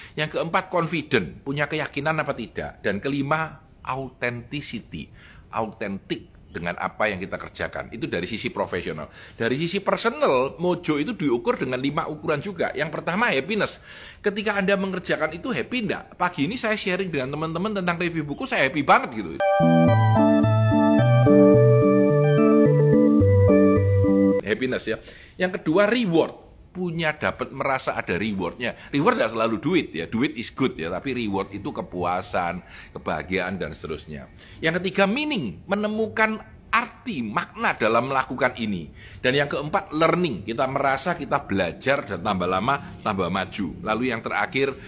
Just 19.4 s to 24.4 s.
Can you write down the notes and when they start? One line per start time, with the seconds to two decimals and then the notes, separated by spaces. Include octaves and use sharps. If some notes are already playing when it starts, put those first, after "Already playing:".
Already playing: D5 G5
19.60 E3 B3
19.87 A2 G5 B5
20.15 A3 D4 E5 A5
20.43 A2 E5 A5
20.71 A3 D4
20.98 B2 D5 G5
21.26 G3 D4 A4 D5
21.54 B2
21.82 G3 D4
22.10 D3
22.24 G5
22.38 A3 D4 E5
22.51 D5
22.65 D3 B4
22.79 A4
22.92 A3 D4 B4
23.20 G2 B4
23.48 G3 D4 A4 D5
23.76 G2 B4
24.04 G3 D4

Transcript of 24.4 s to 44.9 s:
Happiness ya. Yang kedua reward punya dapat merasa ada rewardnya. Reward tidak selalu duit ya, duit is good ya, tapi reward itu kepuasan, kebahagiaan dan seterusnya. Yang ketiga meaning, menemukan arti, makna dalam melakukan ini. Dan yang keempat, learning. Kita merasa kita belajar dan tambah lama, tambah maju. Lalu yang terakhir,